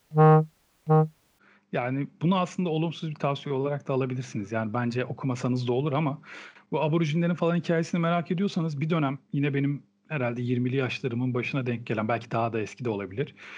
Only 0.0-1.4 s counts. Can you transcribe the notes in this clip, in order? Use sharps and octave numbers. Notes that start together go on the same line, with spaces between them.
D#3
D#3